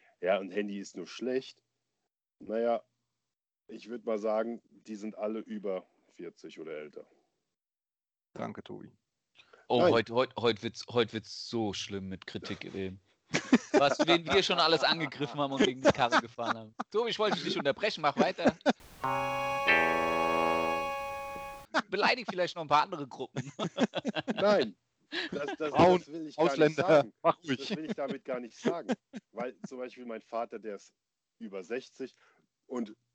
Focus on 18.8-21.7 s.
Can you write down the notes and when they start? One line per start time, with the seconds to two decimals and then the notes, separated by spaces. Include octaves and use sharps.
19.04 C3 C#5 G#5
19.67 E2 G4 A4 D#5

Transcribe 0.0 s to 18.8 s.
Ja, ein Handy ist nur schlecht. Naja, ich würde mal sagen, die sind alle über 40 oder älter. Danke, Tobi. Oh, Nein. heute heut, heut wird es so schlimm mit Kritik reden. Was, wen wir schon alles angegriffen haben und gegen die Karre gefahren haben. Tobi, ich wollte dich nicht unterbrechen, mach weiter.